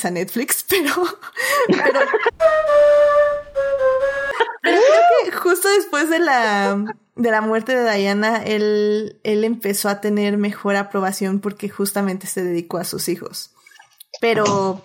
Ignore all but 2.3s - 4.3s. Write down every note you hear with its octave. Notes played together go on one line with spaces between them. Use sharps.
E5
D#5
D5
C#5
C5
C#5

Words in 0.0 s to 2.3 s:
a Netflix, pero, pero,